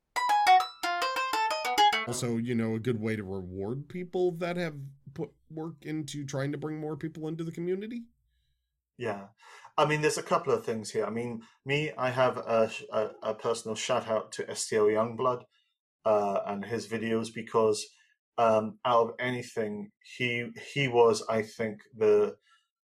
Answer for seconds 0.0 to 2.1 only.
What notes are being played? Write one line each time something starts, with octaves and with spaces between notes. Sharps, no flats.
B5
G#5
F#4
E6
F4
C5
C5
A4
D#5
B3
G#4
A3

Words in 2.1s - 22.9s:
also, you know, a good way to reward people that have put work into trying to bring more people into the community. yeah. I mean, there's a couple of things here. I mean, me, I have a, a, a personal shout out to STO Youngblood uh, and his videos because um, out of anything, he he was, I think, the